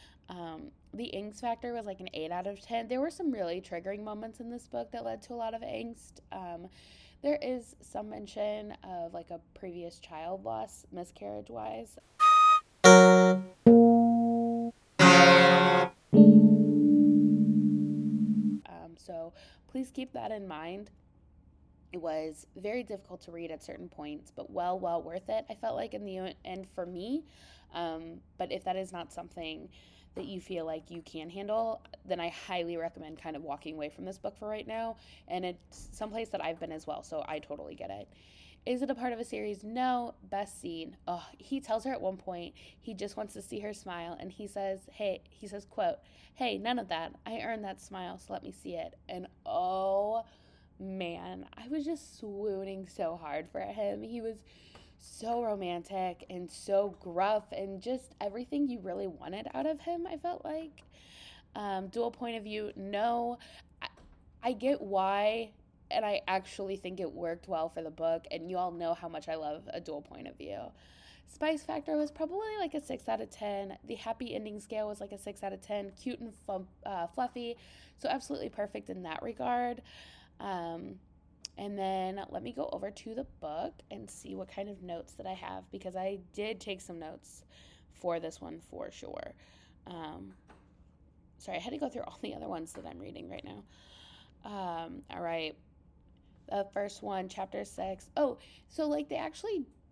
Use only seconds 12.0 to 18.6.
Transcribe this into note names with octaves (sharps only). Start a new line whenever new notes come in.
D#6
F#3 A#4
A#3
C#3 F3 F#3
D3 G#3 A3 D4